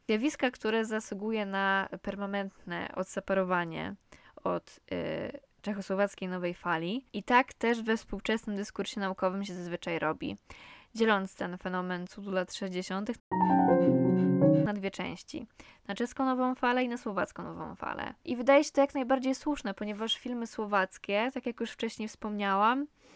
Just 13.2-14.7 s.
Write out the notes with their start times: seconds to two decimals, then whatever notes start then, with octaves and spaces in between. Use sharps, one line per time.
13.31 F#3 A#5
13.41 A5
13.50 C#4 G5
13.59 F#5
13.68 F3 C5
13.87 C3
14.05 F#3
14.23 C#3
14.41 D#3 C#5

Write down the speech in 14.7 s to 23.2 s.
na dwie części, na czeską nową falę i na słowacką nową falę. I wydaje się to jak najbardziej słuszne, ponieważ filmy słowackie, tak jak już wcześniej wspomniałam,